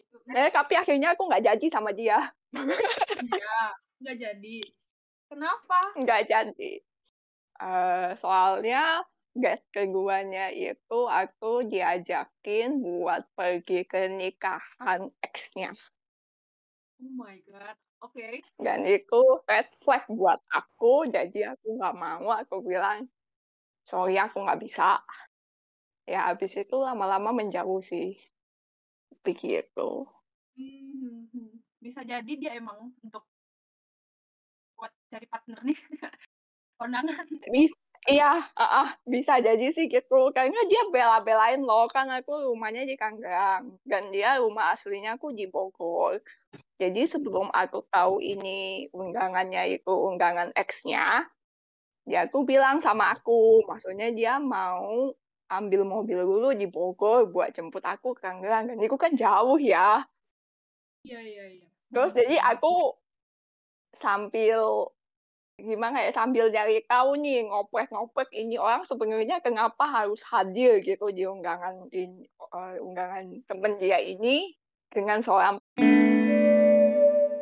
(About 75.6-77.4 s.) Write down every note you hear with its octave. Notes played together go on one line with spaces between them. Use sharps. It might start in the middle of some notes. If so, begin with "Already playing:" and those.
A3 B3 D4
D5